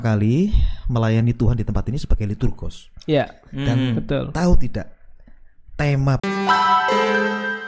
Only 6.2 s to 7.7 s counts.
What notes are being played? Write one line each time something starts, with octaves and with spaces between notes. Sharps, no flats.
G3
F#5 A5 B5 E6 G6
G#3 A4 C5
G6